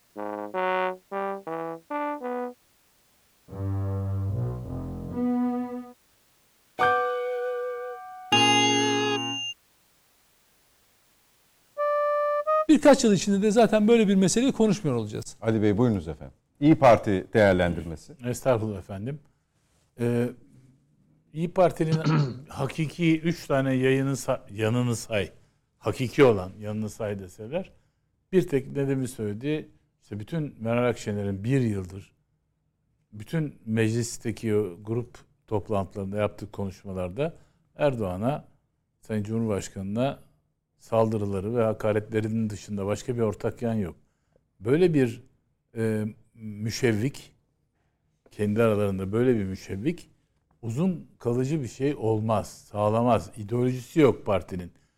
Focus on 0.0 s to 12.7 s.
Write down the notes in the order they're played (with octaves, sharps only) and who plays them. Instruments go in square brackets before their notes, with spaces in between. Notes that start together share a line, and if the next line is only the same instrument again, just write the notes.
[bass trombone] G#2
F#3
G3
E3
D4
B3
[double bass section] G2
B1
F1
B3
[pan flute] B4 [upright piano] F#5 D6 G6
[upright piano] A#2 [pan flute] C#4 [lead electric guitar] G#4 [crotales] F7
[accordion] D5
D#5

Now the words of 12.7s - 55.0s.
birkaç yıl içinde de zaten böyle bir meseleyi konuşmuyor olacağız. Ali Bey buyurunuz efendim. İyi Parti değerlendirmesi. Estağfurullah efendim. Ee, İyi Parti'nin hakiki üç tane yayını say- yanını say. Hakiki olan yanını say deseler. Bir tek nedeni söyledi. İşte bütün Meral Akşener'in bir yıldır bütün meclisteki o grup toplantılarında yaptığı konuşmalarda Erdoğan'a Sayın Cumhurbaşkanı'na saldırıları ve hakaretlerinin dışında başka bir ortak yan yok. Böyle bir e, müşevvik kendi aralarında böyle bir müşevvik uzun kalıcı bir şey olmaz, sağlamaz. İdeolojisi yok partinin.